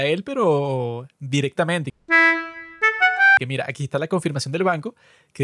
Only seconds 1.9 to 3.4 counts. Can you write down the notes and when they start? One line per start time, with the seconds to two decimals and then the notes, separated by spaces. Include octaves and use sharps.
2.11 E4
2.82 A4
3.01 F#5
3.19 G5